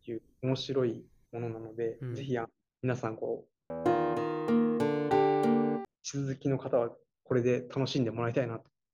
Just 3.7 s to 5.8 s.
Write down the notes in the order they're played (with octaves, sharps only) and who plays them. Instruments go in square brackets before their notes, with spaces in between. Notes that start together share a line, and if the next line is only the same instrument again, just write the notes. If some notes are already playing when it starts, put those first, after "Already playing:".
Already playing: [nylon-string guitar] E2
[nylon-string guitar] D#3 [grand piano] F4
[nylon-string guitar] D#3
A#3
D3
[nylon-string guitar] D3 [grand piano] G4
[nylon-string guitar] A#3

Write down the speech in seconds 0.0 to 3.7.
いう面白いものなので、うんぜひあ皆さんこう、